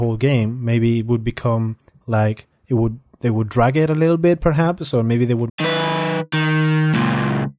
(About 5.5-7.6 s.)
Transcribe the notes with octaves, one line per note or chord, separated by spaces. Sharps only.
D#3 B4
D#3
C#2 A#2